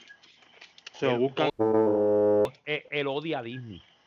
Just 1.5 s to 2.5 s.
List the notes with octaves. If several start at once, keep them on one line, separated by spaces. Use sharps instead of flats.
A2
A2
G#2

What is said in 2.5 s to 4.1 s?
o- él- él odia a Disney.